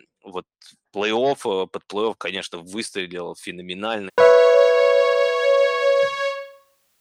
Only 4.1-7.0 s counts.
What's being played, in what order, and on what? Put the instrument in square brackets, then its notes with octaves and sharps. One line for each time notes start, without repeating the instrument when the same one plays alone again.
[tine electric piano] B4 E5 [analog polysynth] C#5